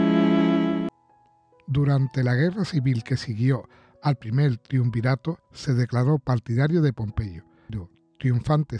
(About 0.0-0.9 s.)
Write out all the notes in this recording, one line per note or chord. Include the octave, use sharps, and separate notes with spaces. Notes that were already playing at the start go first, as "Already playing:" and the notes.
Already playing: F3 G#3 C#4 E4